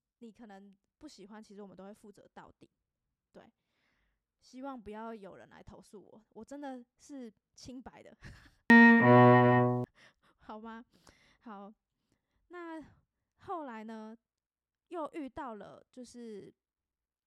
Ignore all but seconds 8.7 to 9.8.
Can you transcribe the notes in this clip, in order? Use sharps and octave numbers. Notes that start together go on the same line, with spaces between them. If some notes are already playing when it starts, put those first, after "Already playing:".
Already playing: A#3
B2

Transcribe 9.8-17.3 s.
好吗？好，那后来呢，又遇到了就是。